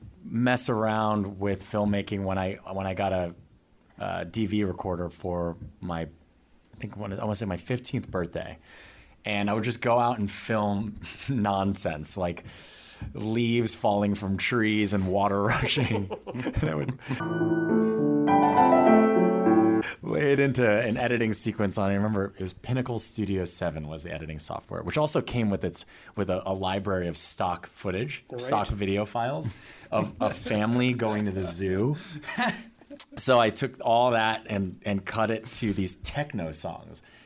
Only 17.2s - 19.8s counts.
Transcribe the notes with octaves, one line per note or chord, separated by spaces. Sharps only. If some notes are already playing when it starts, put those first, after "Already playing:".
Already playing: A2 E3 D6 F#6
A2
A3
D3
G2 G5 B5
F#5 A5
B5
C4 F#5 A5
E5
A3 E5 G5
F#3
A2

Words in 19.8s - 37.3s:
lay it into an editing sequence on. I remember it was Pinnacle Studio Seven was the editing software, which also came with its with a, a library of stock footage, stock video files of a family going to the zoo. So I took all that and and cut it to these techno songs,